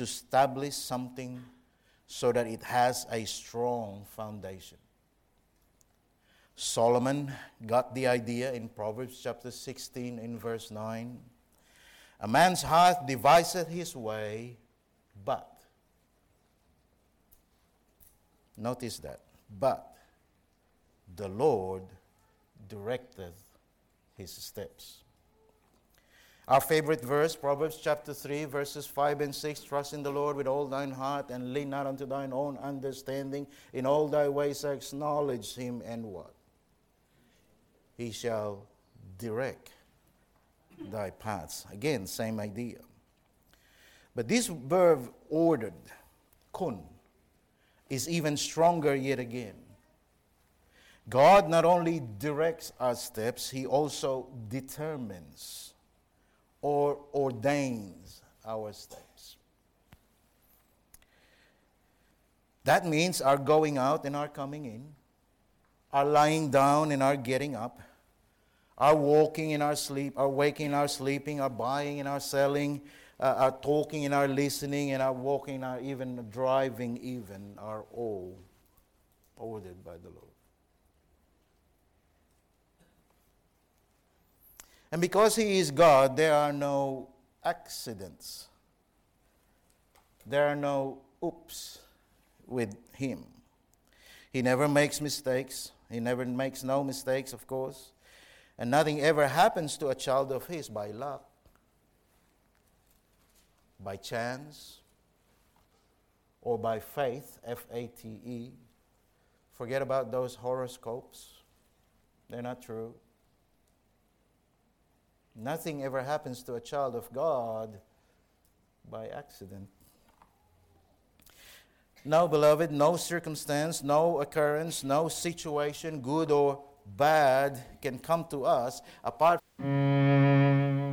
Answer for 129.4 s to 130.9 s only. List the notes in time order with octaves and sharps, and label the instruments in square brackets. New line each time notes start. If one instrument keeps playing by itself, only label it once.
[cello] C#3